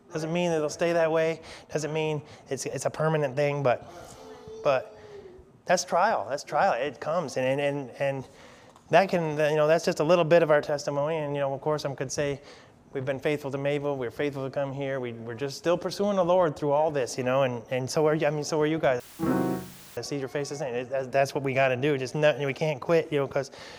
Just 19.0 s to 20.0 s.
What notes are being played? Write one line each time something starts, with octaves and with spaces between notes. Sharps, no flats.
C3 D#3 E3 F#3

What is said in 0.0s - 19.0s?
Doesn't mean that it'll stay that way. Doesn't mean it's it's a permanent thing. But but that's trial. That's trial. It comes and and and that can you know that's just a little bit of our testimony. And you know, of course, I could say we've been faithful to Mayville. We're faithful to come here. We, we're just still pursuing the Lord through all this, you know. And, and so are I mean, so are you guys.